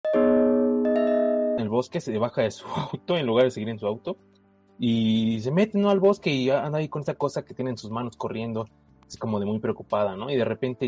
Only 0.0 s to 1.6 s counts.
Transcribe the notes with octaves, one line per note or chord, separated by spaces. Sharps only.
D#5
B3 D#4 G#4 C#5
D#5
E5
D#5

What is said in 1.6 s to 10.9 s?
en el bosque, se baja de su auto en lugar de seguir en su auto y se mete ¿no? al bosque y anda ahí con esta cosa que tiene en sus manos corriendo, es como de muy preocupada, ¿no? Y de repente